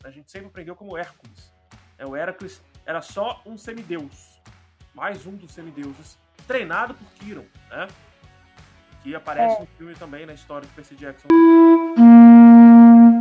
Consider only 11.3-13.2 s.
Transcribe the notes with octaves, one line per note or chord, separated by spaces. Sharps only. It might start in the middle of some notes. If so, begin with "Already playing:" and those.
Already playing: E4
A#3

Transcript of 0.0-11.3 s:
A gente sempre aprendeu como Hércules. É, o Heracles era só um semideus, mais um dos semideuses, treinado por Kiron, né? que aparece É. no filme também, na história de Percy Jackson